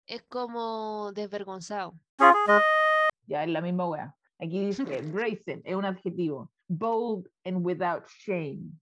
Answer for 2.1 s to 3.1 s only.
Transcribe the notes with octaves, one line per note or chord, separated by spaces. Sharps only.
C#4 F4 G#4
G#4
G#3 D#5